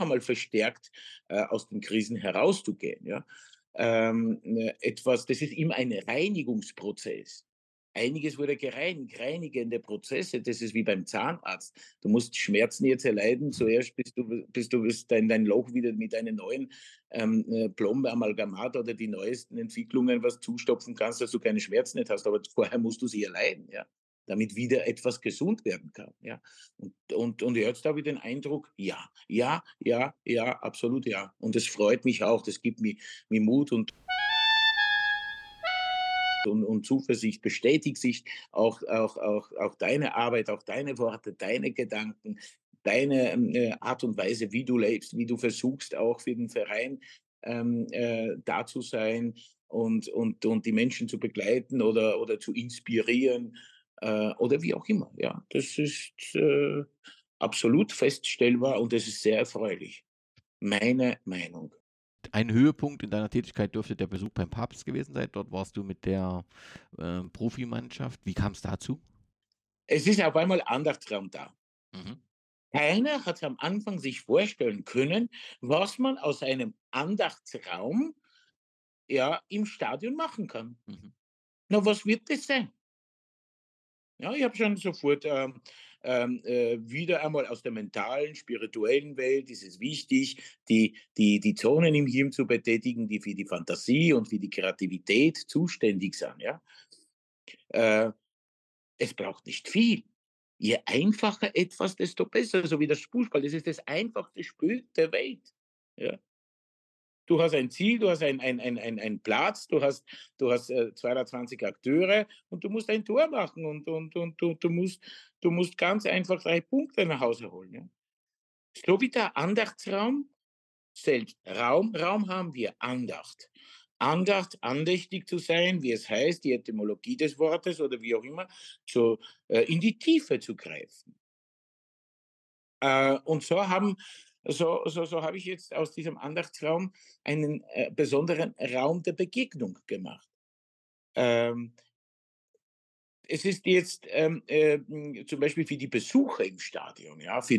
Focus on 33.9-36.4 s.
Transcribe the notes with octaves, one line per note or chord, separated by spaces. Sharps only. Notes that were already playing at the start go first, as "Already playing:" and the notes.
F#5
G#5
A5
G#5
E5
F#5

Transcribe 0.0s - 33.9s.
einmal verstärkt äh, aus den Krisen herauszugehen. Ja? Ähm, äh, etwas, das ist immer ein Reinigungsprozess. Einiges wurde gereinigt, reinigende Prozesse, das ist wie beim Zahnarzt. Du musst Schmerzen jetzt erleiden, zuerst bis du, bis du dein, dein Loch wieder mit einer neuen ähm, äh, Plombe, Amalgamat oder die neuesten Entwicklungen was zustopfen kannst, dass du keine Schmerzen nicht hast, aber vorher musst du sie erleiden, ja damit wieder etwas gesund werden kann. Ja? Und, und, und jetzt habe ich den Eindruck, ja, ja, ja, ja, absolut ja. Und es freut mich auch, das gibt mir, mir Mut und,